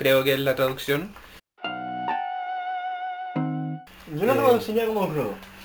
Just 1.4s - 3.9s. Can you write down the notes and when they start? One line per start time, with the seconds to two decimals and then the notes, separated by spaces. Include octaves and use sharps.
1.64 B1 F5 F#5
2.08 G5 A5 A#5
3.36 D#3 C4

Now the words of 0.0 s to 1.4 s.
creo que es la traducción.